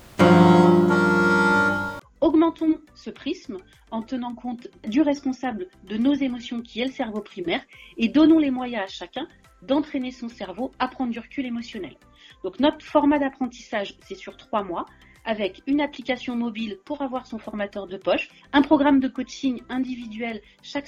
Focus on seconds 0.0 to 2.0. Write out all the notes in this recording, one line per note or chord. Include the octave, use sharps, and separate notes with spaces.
G2 F3 F#3 C#4
C#4 D4 A#4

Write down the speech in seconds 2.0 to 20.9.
Augmentons ce prisme en tenant compte du responsable de nos émotions qui est le cerveau primaire et donnons les moyens à chacun d'entraîner son cerveau à prendre du recul émotionnel. Donc notre format d'apprentissage, c'est sur trois mois avec une application mobile pour avoir son formateur de poche, un programme de coaching individuel chaque